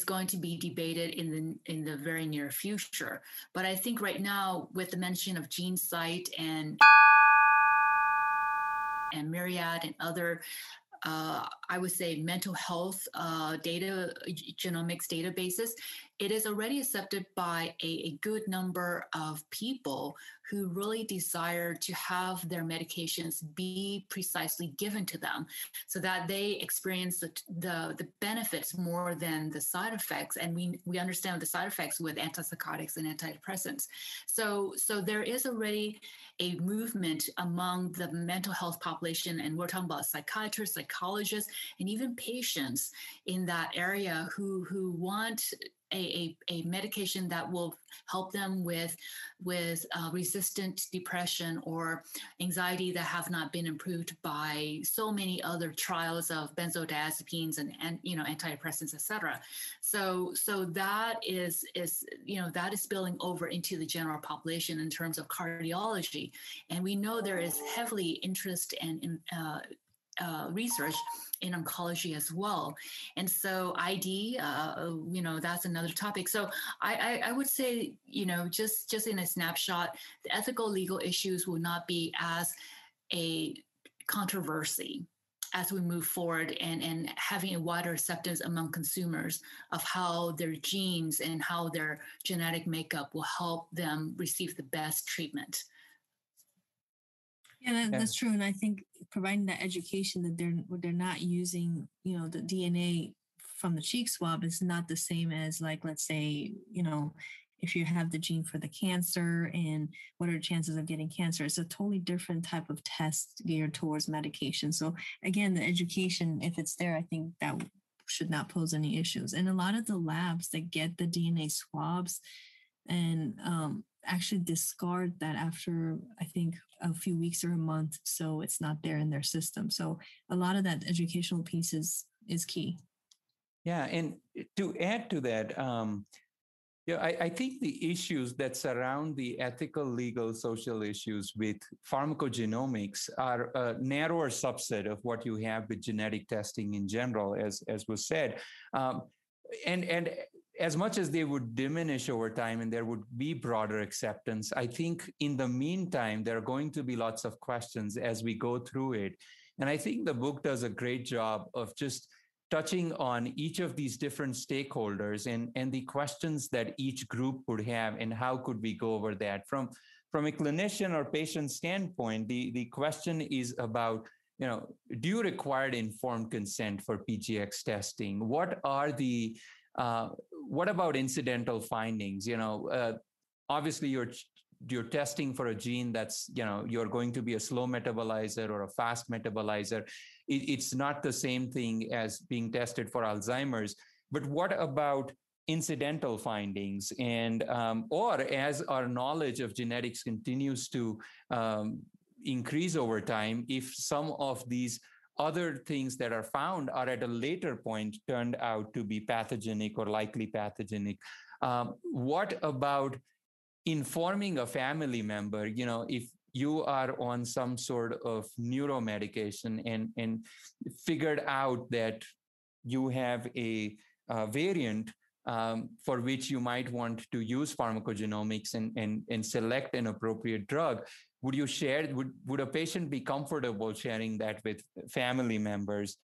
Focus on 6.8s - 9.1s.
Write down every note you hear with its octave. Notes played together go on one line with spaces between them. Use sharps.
A5 D6 F#6 G#6 D#7